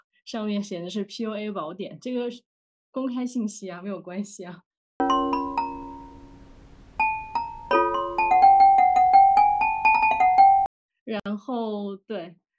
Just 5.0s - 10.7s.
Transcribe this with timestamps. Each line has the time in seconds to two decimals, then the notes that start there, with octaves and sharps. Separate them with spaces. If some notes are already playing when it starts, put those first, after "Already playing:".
Already playing: C#4 F4 A#4 C#5
5.10 C6
5.33 B5
5.58 A#5
7.00 A5
7.35 A#5
7.71 F4 A4 C#5 B5
7.94 C6
8.18 A5
8.31 F#5
8.42 G5
8.60 G5
8.78 F#5
8.96 F#5
9.13 G5
9.37 G#5
9.61 A5
9.85 A5
9.95 A#5
10.02 A5
10.11 F5
10.20 F#5
10.38 G5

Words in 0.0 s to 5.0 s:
上面写的是 PUA 宝典，这个 公开信息啊，没有关系啊。